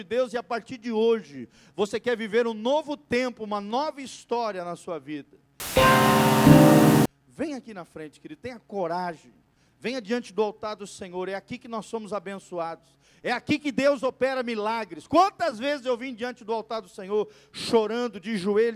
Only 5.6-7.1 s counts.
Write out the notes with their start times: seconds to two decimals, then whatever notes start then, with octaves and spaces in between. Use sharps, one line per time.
5.77 D2 C3 C5
6.46 D#3 C4 D4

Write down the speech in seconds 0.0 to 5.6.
Deus, e a partir de hoje você quer viver um novo tempo, uma nova história na sua vida.